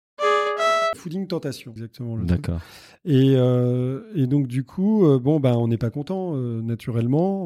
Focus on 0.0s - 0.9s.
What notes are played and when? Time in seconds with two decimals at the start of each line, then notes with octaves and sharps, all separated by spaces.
0.19 G#4 D5
0.58 E5